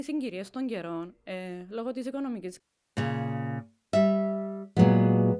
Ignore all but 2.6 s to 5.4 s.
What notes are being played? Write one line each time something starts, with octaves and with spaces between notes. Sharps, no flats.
A#2 C#3
G3 E5
A#2 F#3 G#3 B3 G#4